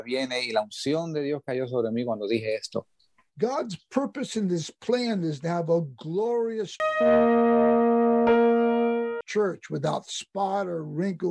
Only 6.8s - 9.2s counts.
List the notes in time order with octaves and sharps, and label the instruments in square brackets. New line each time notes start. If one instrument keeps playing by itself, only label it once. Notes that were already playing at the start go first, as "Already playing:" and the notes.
Already playing: [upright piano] D#5
[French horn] A#3
[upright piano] A#4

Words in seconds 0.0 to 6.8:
viene y la unción de Dios cayó sobre mí cuando dije esto. God's purpose in this plan is to have a glorious